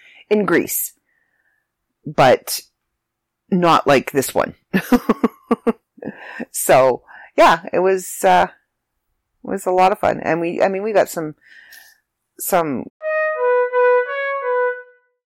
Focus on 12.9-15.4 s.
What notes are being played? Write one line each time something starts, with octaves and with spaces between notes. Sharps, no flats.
D#5
B4
B4
C#5
B4